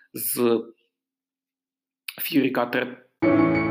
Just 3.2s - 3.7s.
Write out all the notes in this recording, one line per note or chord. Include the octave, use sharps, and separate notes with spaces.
A2 E3 A3 C#4 C#7
C#7
C#7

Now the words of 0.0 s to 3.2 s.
з Fury Cutter,